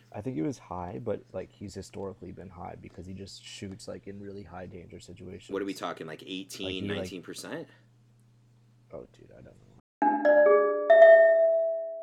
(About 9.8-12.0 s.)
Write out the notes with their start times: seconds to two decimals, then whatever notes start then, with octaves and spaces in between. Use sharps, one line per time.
10.02 D4
10.25 D5
10.46 G#4
10.90 E5
11.02 E5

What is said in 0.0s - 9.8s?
I think he was high, but like he's historically been high because he just shoots like in really high danger situations. What are we talking? Like 18, Like, he, like- 19 percent? Oh, dude, I don't know.